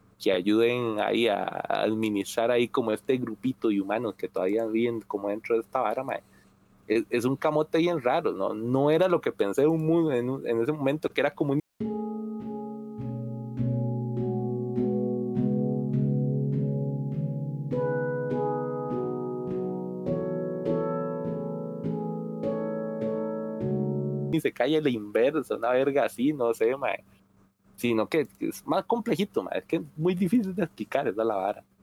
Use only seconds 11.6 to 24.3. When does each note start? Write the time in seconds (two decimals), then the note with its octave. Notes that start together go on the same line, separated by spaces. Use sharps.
11.80 A3 C#4 G#4
12.40 A3 C#4 G#4
12.98 B2 A3 C#4
13.57 B2 A3 C#4
14.17 G#3 B3 F#4
14.76 G#3 B3 F#4
15.35 C#3 G#3 B3
15.93 C#3 G#3 B3
16.52 D#3 G#3 C#4
17.12 D#3 G#3 C#4
17.71 B3 D#4 G#4 B4
18.30 B3 D#4 G#4 B4
18.89 F#3 B3 D#4 F#4
19.47 F#3 B3 D#4 F#4
20.06 E3 B3 E4 A4 C#5
20.65 E3 B3 E4 A4 C#5
21.25 E3 A3 C#4 G#4
21.84 E3 A3 C#4 G#4
22.43 A3 D#4 A4 C#5
23.01 A3 D#4 A4 C#5
23.61 C#3 G#3 D#4 F#4